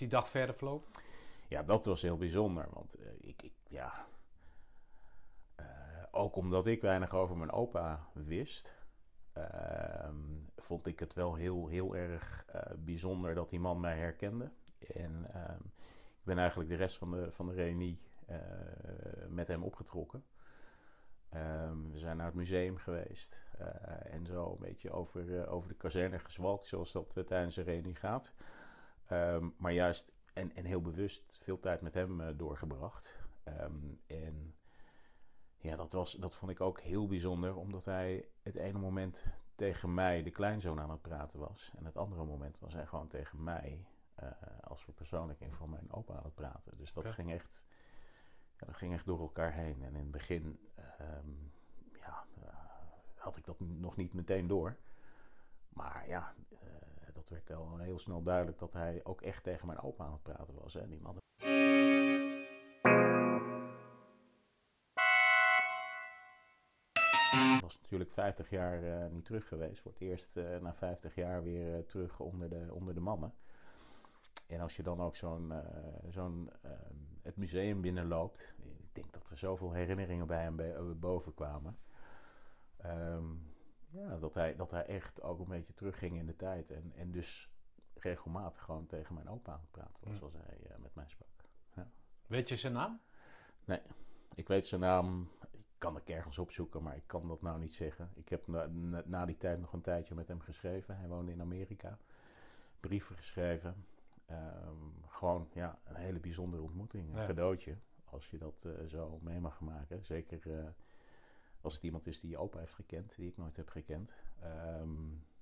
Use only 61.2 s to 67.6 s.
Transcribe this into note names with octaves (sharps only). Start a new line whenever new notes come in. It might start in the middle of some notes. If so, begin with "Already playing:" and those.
C#4 G4 D#5
B2 F3 G#3
E5 F#5 C6 C#6 F#6
E5
A#5
C3